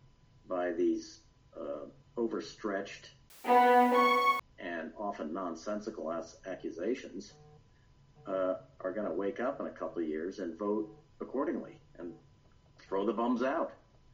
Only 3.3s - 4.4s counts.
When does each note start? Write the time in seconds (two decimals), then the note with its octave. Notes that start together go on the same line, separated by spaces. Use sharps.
3.48 B3
3.95 C#6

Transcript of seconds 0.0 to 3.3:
by these uh, overstretched